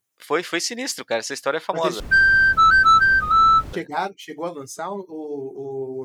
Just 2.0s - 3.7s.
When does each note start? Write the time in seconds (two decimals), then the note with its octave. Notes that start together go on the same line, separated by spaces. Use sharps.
2.11 G6
2.57 E6
2.71 G6
2.84 E6
3.00 G6
3.21 D#6
3.31 E6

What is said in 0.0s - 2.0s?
foi, foi sinistro, cara. Essa história é Mas eles famosa.